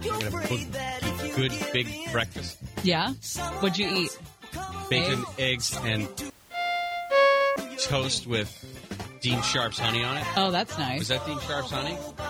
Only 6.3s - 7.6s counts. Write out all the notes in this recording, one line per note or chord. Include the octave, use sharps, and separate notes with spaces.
F5
C#5